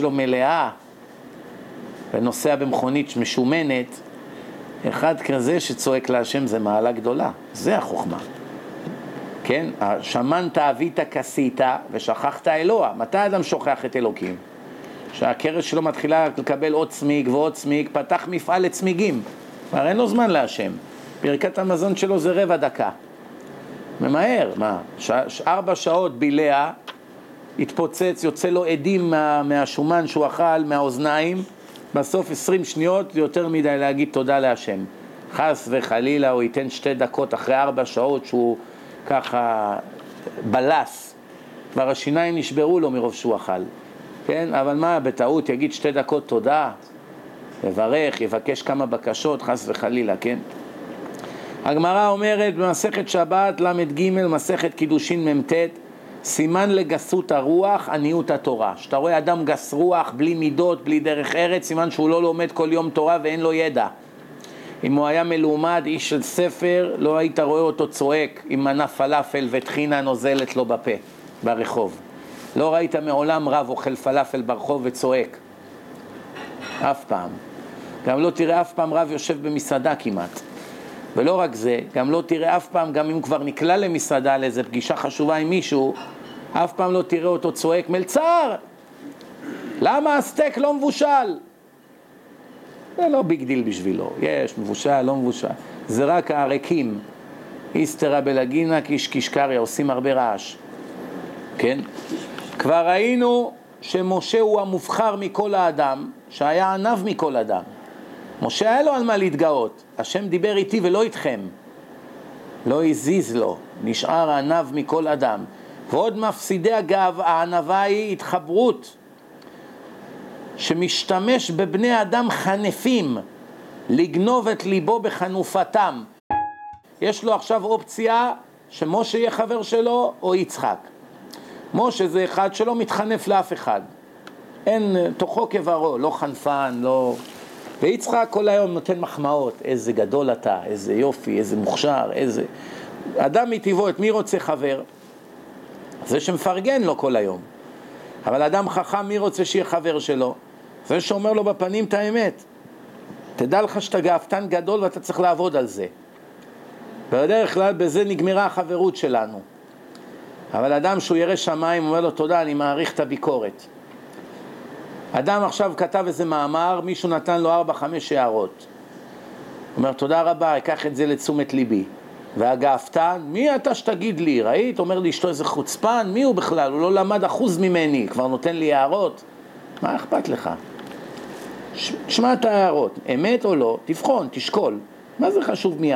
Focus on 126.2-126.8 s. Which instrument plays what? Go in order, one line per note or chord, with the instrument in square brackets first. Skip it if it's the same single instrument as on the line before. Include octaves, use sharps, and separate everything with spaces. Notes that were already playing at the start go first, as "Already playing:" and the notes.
[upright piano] G#5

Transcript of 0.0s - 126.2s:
שלו מלאה ונוסע במכונית משומנת, אחד כזה שצועק להשם זה מעלה גדולה, זה החוכמה. כן? שמנת אבית כסית ושכחת אלוה. מתי אדם שוכח את אלוקים? שהקרש שלו מתחילה לקבל עוד צמיג ועוד צמיג, פתח מפעל לצמיגים. כבר אין לו זמן להשם. ברכת המזון שלו זה רבע דקה. ממהר, מה? ש... ארבע שעות בילע, התפוצץ, יוצא לו עדים מה... מהשומן שהוא אכל, מהאוזניים, בסוף עשרים שניות זה יותר מדי להגיד תודה להשם. חס וחלילה הוא ייתן שתי דקות אחרי ארבע שעות שהוא ככה בלס, כבר השיניים נשברו לו מרוב שהוא אכל, כן? אבל מה, בטעות יגיד שתי דקות תודה, יברך, יבקש כמה בקשות, חס וחלילה, כן? הגמרא אומרת במסכת שבת ל"ג, מסכת קידושין מ"ט, סימן לגסות הרוח, עניות התורה. כשאתה רואה אדם גס רוח, בלי מידות, בלי דרך ארץ, סימן שהוא לא לומד כל יום תורה ואין לו ידע. אם הוא היה מלומד, איש של ספר, לא היית רואה אותו צועק עם מנה פלאפל וטחינה נוזלת לו בפה, ברחוב. לא ראית מעולם רב אוכל פלאפל ברחוב וצועק. אף פעם. גם לא תראה אף פעם רב יושב במסעדה כמעט. ולא רק זה, גם לא תראה אף פעם, גם אם כבר נקלע למסעדה לאיזה פגישה חשובה עם מישהו, אף פעם לא תראה אותו צועק, מלצר! למה הסטייק לא מבושל? זה לא big deal בשבילו, יש, מבושל, לא מבושל. זה רק הריקים, איסתרא בלגינא קיש קיש קריא, עושים הרבה רעש, כן? כבר ראינו שמשה הוא המובחר מכל האדם, שהיה עניו מכל אדם. משה היה לו על מה להתגאות, השם דיבר איתי ולא איתכם. לא הזיז לו, נשאר עניו מכל אדם. ועוד מפסידי הגב, הענווה היא התחברות שמשתמש בבני אדם חנפים לגנוב את ליבו בחנופתם.